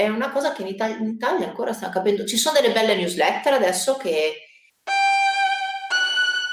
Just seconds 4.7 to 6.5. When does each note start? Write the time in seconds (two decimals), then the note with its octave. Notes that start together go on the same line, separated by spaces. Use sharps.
4.88 G5
5.91 F#6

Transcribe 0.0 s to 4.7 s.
È una cosa che in Italia, in Italia ancora stiamo capendo. Ci sono delle belle newsletter adesso che,